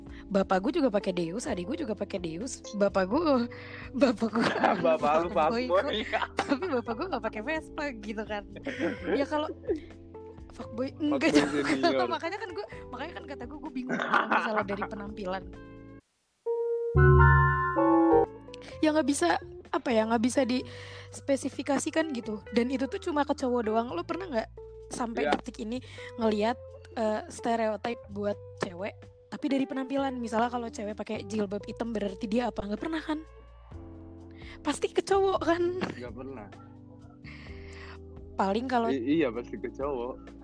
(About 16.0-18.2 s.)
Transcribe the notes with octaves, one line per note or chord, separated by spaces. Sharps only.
A#4
D2 C#3 F#4 C6 E6 F#6
A#5 C6 F6 F#6 A6
E4 C5 C#5 G#5 A5 C#6
G1 G#4 A#4 G5 A#5